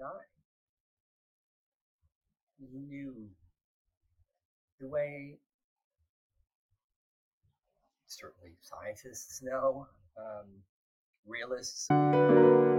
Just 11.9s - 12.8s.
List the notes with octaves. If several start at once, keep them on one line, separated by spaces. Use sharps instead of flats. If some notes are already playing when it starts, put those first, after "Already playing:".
Already playing: D3 F#3 D4 F#5
B4
F#3 A#3 D4
A#4
B4